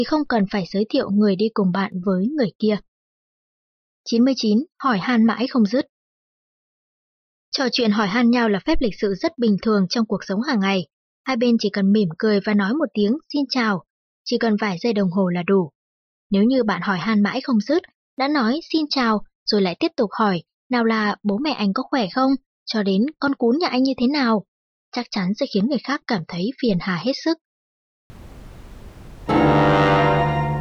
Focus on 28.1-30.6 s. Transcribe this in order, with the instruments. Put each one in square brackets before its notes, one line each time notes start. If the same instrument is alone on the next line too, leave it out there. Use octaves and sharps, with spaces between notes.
[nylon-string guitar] D2 [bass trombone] G2 [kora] D#3 E3 A4 [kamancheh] F4 A#5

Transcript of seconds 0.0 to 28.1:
không cần phải giới thiệu người đi cùng bạn với người kia. 99. Hỏi han mãi không dứt Trò chuyện hỏi han nhau là phép lịch sự rất bình thường trong cuộc sống hàng ngày. Hai bên chỉ cần mỉm cười và nói một tiếng xin chào, chỉ cần vài giây đồng hồ là đủ. Nếu như bạn hỏi han mãi không dứt, đã nói xin chào rồi lại tiếp tục hỏi nào là bố mẹ anh có khỏe không, cho đến con cún nhà anh như thế nào, chắc chắn sẽ khiến người khác cảm thấy phiền hà hết sức.